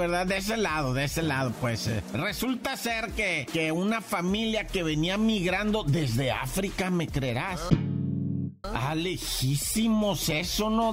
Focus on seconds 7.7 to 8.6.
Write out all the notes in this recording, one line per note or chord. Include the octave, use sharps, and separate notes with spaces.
G2 C#3 F3 A3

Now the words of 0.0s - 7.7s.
¿verdad? De ese lado, de ese lado, pues. Eh. Resulta ser que, que una familia que venía migrando desde África, ¿me creerás?